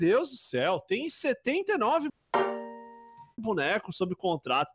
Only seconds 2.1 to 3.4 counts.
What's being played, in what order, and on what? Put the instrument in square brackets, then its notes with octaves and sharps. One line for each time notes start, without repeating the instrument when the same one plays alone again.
[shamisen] A#3 G4 D5 [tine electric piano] A#5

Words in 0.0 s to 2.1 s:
Deus do céu. Tem 79